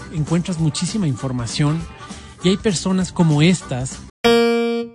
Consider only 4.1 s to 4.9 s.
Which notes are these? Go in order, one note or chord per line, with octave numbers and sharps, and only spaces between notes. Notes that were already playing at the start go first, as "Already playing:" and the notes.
A#3